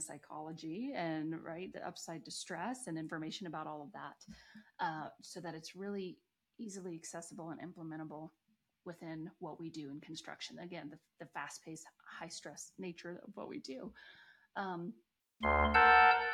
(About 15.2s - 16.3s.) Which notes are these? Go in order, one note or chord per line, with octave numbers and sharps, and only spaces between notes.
D2 C6
A#4 F#5 A5 E6 G6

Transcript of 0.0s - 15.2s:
psychology and right the upside to stress and information about all of that uh, so that it's really easily accessible and implementable within what we do in construction. Again the, the fast-paced high stress nature of what we do. Um,